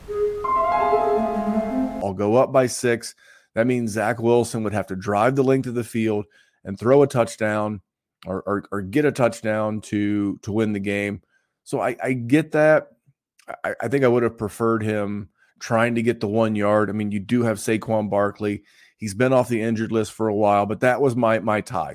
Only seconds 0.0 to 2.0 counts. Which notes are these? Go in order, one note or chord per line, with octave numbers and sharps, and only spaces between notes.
G#4
C6
E5
F5
G#5
G#4 A5
A4
G#4
A3
G#3
G#3
A3
C4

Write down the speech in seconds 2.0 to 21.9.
I'll go up by six. That means Zach Wilson would have to drive the length of the field and throw a touchdown or, or, or get a touchdown to to win the game. So I, I get that. I, I think I would have preferred him trying to get the one yard. I mean, you do have Saquon Barkley. He's been off the injured list for a while, but that was my my tie.